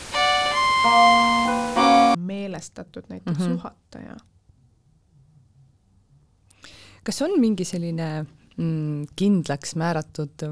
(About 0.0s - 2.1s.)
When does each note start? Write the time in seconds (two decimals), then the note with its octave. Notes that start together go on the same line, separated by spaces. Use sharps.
0.12 D5 F#5
0.53 C6
0.84 A#3
1.45 B4 G5
1.76 A#3 C#4 F#4 B4 D6